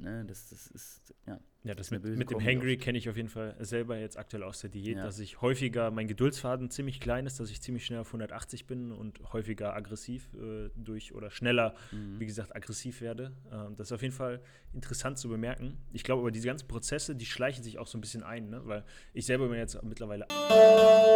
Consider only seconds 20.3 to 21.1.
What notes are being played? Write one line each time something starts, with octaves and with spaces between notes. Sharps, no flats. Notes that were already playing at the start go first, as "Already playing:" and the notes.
Already playing: D4
A3
A3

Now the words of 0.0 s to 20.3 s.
Ne? Das, das ist, ja. Ja, das mit, mit dem Hangry kenne ich auf jeden Fall selber jetzt aktuell aus der Diät, ja. dass ich häufiger, mein Geduldsfaden ziemlich klein ist, dass ich ziemlich schnell auf 180 bin und häufiger aggressiv äh, durch oder schneller, mhm. wie gesagt, aggressiv werde. Äh, das ist auf jeden Fall interessant zu bemerken. Ich glaube aber, diese ganzen Prozesse, die schleichen sich auch so ein bisschen ein, ne? weil ich selber bin jetzt mittlerweile